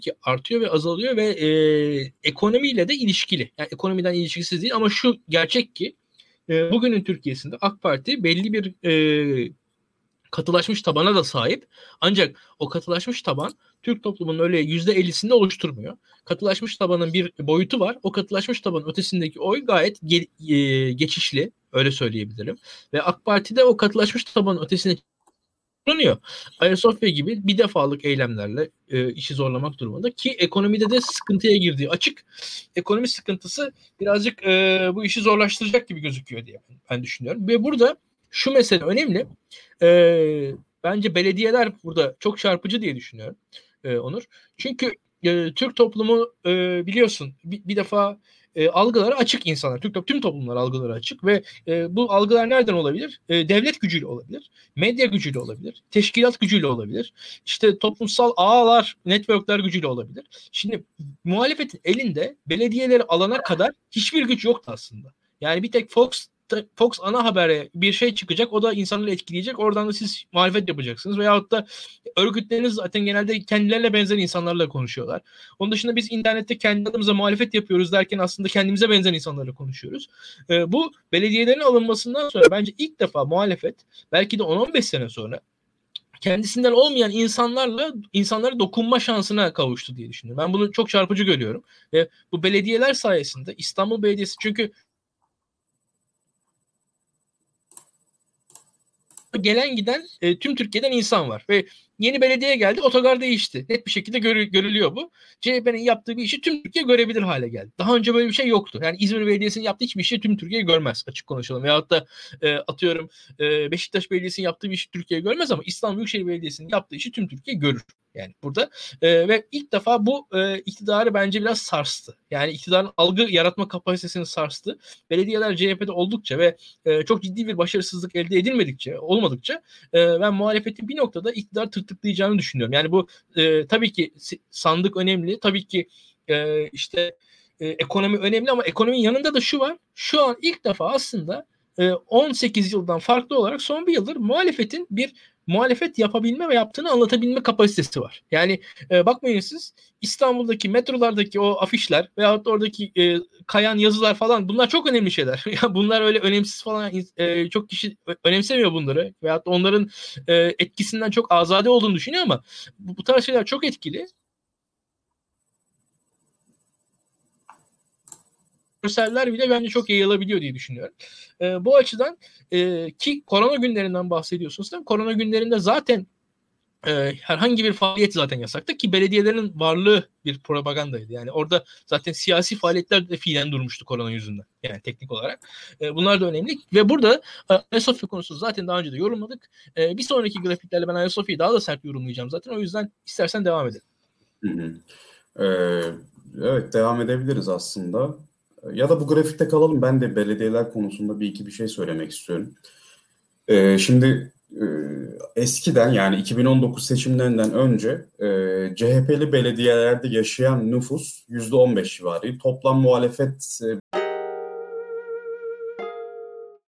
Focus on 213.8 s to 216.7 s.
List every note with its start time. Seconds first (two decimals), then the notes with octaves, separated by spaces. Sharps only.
213.93 F#3 G4 G#4 A#4 D#5 F#5 G5
215.79 G#4 F5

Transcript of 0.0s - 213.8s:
ki artıyor ve azalıyor ve e, ekonomiyle de ilişkili. Yani ekonomiden ilişkisiz değil ama şu gerçek ki e, bugünün Türkiye'sinde AK Parti belli bir e, katılaşmış tabana da sahip. Ancak o katılaşmış taban Türk toplumunun öyle yüzde ellisini oluşturmuyor. Katılaşmış tabanın bir boyutu var. O katılaşmış tabanın ötesindeki oy gayet ge- e, geçişli. Öyle söyleyebilirim. Ve AK Parti de o katılaşmış tabanın ötesine kullanıyor. Ayasofya gibi bir defalık eylemlerle e, işi zorlamak durumunda ki ekonomide de sıkıntıya girdiği açık. Ekonomi sıkıntısı birazcık e, bu işi zorlaştıracak gibi gözüküyor diye ben düşünüyorum. Ve burada şu mesele önemli. E, bence belediyeler burada çok çarpıcı diye düşünüyorum e, Onur. Çünkü e, Türk toplumu e, biliyorsun bir, bir defa e, algıları açık insanlar. Türk tüm toplumlar algıları açık ve e, bu algılar nereden olabilir? E, devlet gücüyle olabilir, medya gücüyle olabilir, teşkilat gücüyle olabilir. İşte toplumsal ağlar, networkler gücüyle olabilir. Şimdi muhalefetin elinde belediyeleri alana kadar hiçbir güç yoktu aslında. Yani bir tek Fox Fox ana habere bir şey çıkacak. O da insanları etkileyecek. Oradan da siz muhalefet yapacaksınız. Veyahut da örgütleriniz zaten genelde kendilerine benzer insanlarla konuşuyorlar. Onun dışında biz internette kendi adımıza muhalefet yapıyoruz derken aslında kendimize benzer insanlarla konuşuyoruz. Ee, bu belediyelerin alınmasından sonra bence ilk defa muhalefet belki de 10-15 sene sonra kendisinden olmayan insanlarla insanlara dokunma şansına kavuştu diye düşünüyorum. Ben bunu çok çarpıcı görüyorum. Ve bu belediyeler sayesinde İstanbul Belediyesi çünkü gelen giden e, tüm Türkiye'den insan var. Ve yeni belediye geldi otogar değişti. Net bir şekilde gör, görülüyor bu. CHP'nin yaptığı bir işi tüm Türkiye görebilir hale geldi. Daha önce böyle bir şey yoktu. Yani İzmir Belediyesi'nin yaptığı hiçbir işi tüm Türkiye görmez açık konuşalım. Veyahut da e, atıyorum e, Beşiktaş Belediyesi'nin yaptığı bir işi Türkiye görmez ama İstanbul Büyükşehir Belediyesi'nin yaptığı işi tüm Türkiye görür. Yani burada e, ve ilk defa bu e, iktidarı bence biraz sarstı. Yani iktidarın algı yaratma kapasitesini sarstı. Belediyeler CHP'de oldukça ve e, çok ciddi bir başarısızlık elde edilmedikçe, olmadıkça e, ben muhalefetin bir noktada iktidar tırtıklayacağını düşünüyorum. Yani bu e, tabii ki sandık önemli. Tabii ki e, işte e, ekonomi önemli ama ekonominin yanında da şu var. Şu an ilk defa aslında 18 e, yıldan farklı olarak son bir yıldır muhalefetin bir muhalefet yapabilme ve yaptığını anlatabilme kapasitesi var. Yani e, bakmayın siz İstanbul'daki metrolardaki o afişler veyahut da oradaki e, kayan yazılar falan bunlar çok önemli şeyler. bunlar öyle önemsiz falan e, çok kişi önemsemiyor bunları veyahut da onların e, etkisinden çok azade olduğunu düşünüyor ama bu, bu tarz şeyler çok etkili görseller bile bence çok yayılabiliyor diye düşünüyorum. E, bu açıdan e, ki korona günlerinden bahsediyorsunuz. Değil mi? Korona günlerinde zaten e, herhangi bir faaliyet zaten yasaktı ki belediyelerin varlığı bir propagandaydı. Yani orada zaten siyasi faaliyetler de fiilen durmuştu korona yüzünden. Yani teknik olarak. E, bunlar da önemli. Ve burada e, Ayasofya konusunu zaten daha önce de yorumladık. E, bir sonraki grafiklerle ben Ayasofya'yı daha da sert yorumlayacağım zaten. O yüzden istersen devam edelim. Ee, evet devam edebiliriz aslında. Ya da bu grafikte kalalım. Ben de belediyeler konusunda bir iki bir şey söylemek istiyorum. Ee, şimdi e, eskiden yani 2019 seçimlerinden önce e, CHP'li belediyelerde yaşayan nüfus %15 civarı. Toplam muhalefet e,